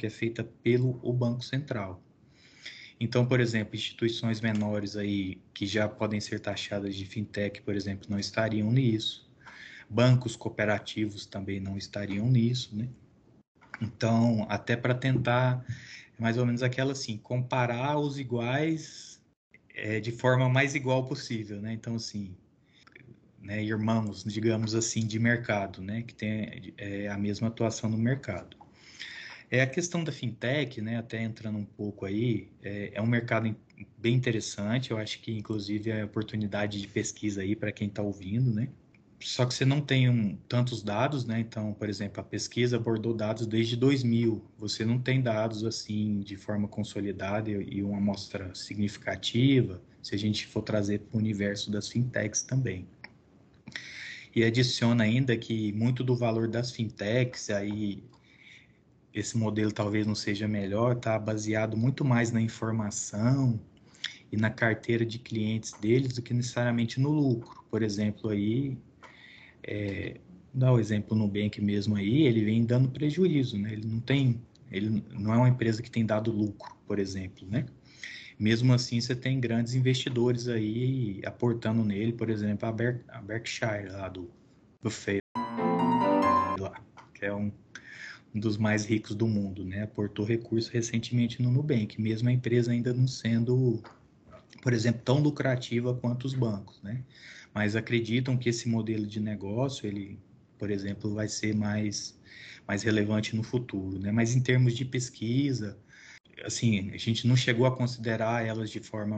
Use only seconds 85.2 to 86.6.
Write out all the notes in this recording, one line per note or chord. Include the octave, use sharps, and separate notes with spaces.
A#2 B5
F3 A3 C4
B2 A#5
A#5
G3 B3 D4 B5
F#2 C6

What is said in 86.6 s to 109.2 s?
lá, que é um, um dos mais ricos do mundo, né? Aportou recursos recentemente no Nubank, mesmo a empresa ainda não sendo, por exemplo, tão lucrativa quanto os bancos, né? Mas acreditam que esse modelo de negócio, ele por exemplo, vai ser mais, mais relevante no futuro. Né? Mas em termos de pesquisa, assim, a gente não chegou a considerar elas de forma